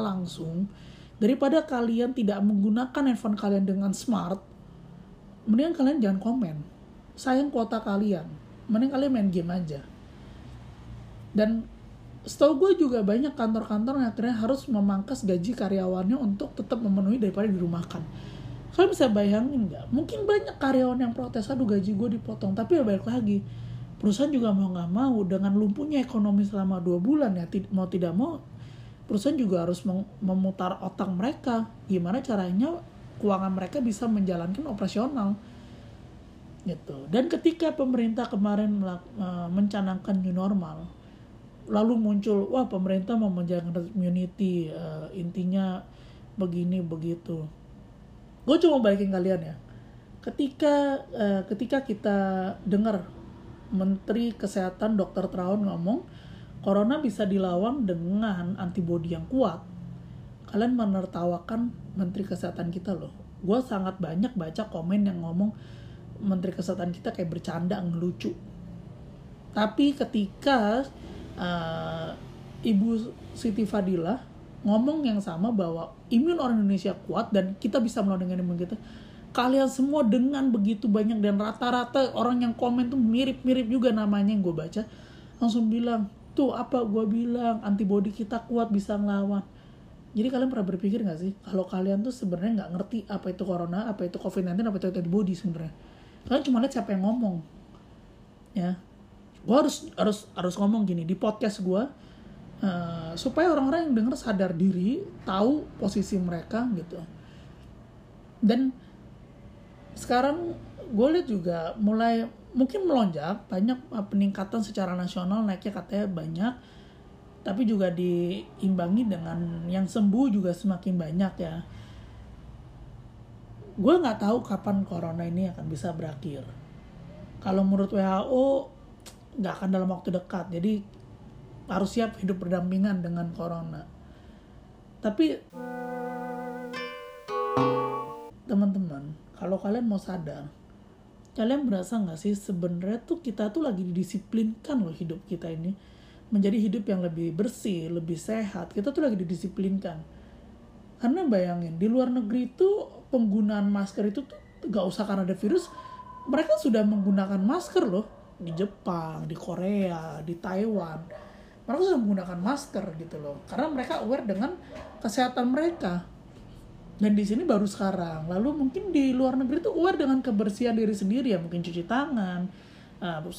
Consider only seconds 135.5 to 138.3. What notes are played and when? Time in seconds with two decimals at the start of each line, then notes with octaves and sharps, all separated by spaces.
135.53 E3 F3 B3 B4
136.73 C5 D5
137.28 B3 G#4 B4 C#6
137.57 C3 A#3 D4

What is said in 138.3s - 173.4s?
teman-teman kalau kalian mau sadar kalian berasa nggak sih sebenarnya tuh kita tuh lagi didisiplinkan loh hidup kita ini menjadi hidup yang lebih bersih, lebih sehat. Kita tuh lagi didisiplinkan. Karena bayangin di luar negeri itu penggunaan masker itu tuh nggak usah karena ada virus, mereka sudah menggunakan masker loh di Jepang, di Korea, di Taiwan. Mereka sudah menggunakan masker gitu loh, karena mereka aware dengan kesehatan mereka dan di sini baru sekarang. Lalu mungkin di luar negeri itu aware dengan kebersihan diri sendiri ya. Mungkin cuci tangan uh,